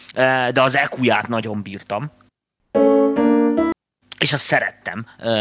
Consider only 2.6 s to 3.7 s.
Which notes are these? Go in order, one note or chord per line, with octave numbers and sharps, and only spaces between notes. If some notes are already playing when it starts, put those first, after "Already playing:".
A3 C#4
A#3 D4
E4